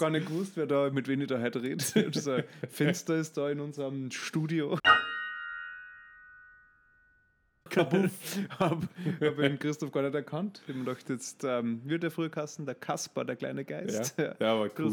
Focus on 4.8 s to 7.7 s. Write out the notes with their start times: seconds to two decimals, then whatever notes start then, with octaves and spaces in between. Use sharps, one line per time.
4.85 D#6 F6 F#6 A#6 F7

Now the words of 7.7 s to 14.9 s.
Kabuff. Habe hab den Christoph gar nicht erkannt. Ich habe gedacht, jetzt ähm, wird der früher kassen, der Kasper, der kleine Geist. Ja, ja aber cool.